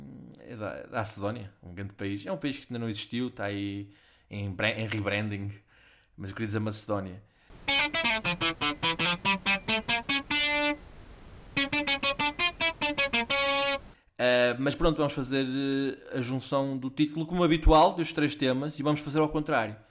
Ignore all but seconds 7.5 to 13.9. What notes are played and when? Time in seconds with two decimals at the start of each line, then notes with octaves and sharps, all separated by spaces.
7.69 C#4
7.79 D4
7.95 E4
8.05 A#3
8.10 A3
8.26 F3
8.42 E3
8.63 D3
8.84 E3
9.01 E3
9.05 F3
9.26 G3
9.46 G3
9.69 A3
9.89 A#3
10.09 C#4
10.31 D4
11.57 C#4
11.73 D4
11.88 C#4
12.04 C#4
12.21 D4
12.40 F4
12.62 E4
12.83 D4
12.99 C#4
13.14 A#3
13.31 C#4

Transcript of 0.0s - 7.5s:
é da, da Acedónia, um grande país. É um país que ainda não existiu, está aí em, em rebranding, mas eu queria dizer Macedónia.